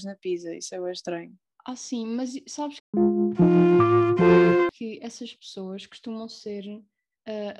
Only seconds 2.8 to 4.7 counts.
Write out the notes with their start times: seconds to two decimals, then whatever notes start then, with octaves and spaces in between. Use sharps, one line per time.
2.94 G#3 F4
3.39 F3 D#4 F4
3.79 A2 D6
4.19 F3 F4 F#4 A4 C5